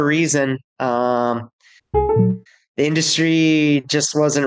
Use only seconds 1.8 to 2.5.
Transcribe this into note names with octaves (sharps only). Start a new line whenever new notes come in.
C2 G#4
A4
A#2 F#3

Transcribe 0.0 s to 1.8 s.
reason, um,